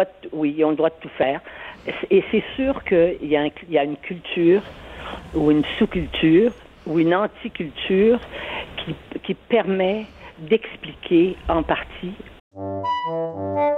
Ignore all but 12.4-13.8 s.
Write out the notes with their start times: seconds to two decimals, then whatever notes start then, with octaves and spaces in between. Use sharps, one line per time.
12.54 G2
12.84 B5
13.05 E3
13.32 G2
13.55 D4